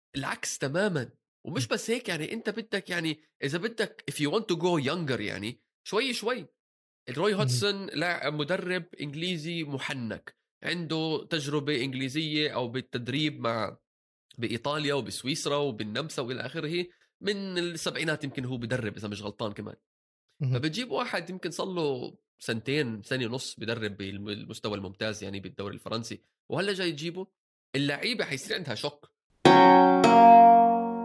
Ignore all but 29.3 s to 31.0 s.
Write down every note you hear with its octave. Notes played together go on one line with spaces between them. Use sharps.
F#3 C#4 G5
A#3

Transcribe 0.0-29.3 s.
العكس تماما. ومش بس هيك يعني انت بدك يعني إذا بدك if you want to go younger يعني شوي شوي. روي هودسون لاعب مدرب إنجليزي محنك. عنده تجربة إنجليزية أو بالتدريب مع بإيطاليا وبسويسرا وبالنمسا وإلى آخره. من السبعينات يمكن هو بدرب إذا مش غلطان كمان. فبتجيب واحد يمكن صار له سنتين سنه ونص بدرب بالمستوى الممتاز يعني بالدوري الفرنسي وهلا جاي تجيبه اللعيبة حيصير عندها شك